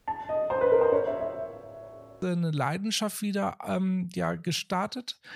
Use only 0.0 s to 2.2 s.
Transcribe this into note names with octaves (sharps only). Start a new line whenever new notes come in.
A5
D#5
C5
B4
A#4
C5
C#5
E5
E5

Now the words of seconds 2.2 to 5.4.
äh, eine Leidenschaft wieder ähm, ja gestartet,